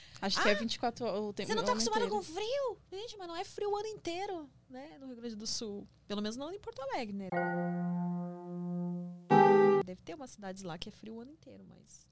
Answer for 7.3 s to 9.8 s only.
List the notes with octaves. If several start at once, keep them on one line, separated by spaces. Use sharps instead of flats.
F3 C5 F5 G5
D#3 G#3 B3 G4 G#5 A5 E6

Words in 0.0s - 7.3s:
Acho que é 24 horas o tempo Você não tá acostumada com frio? Gente, mas não é frio o ano inteiro, né? No Rio Grande do Sul. Pelo menos não em Porto Alegre, né?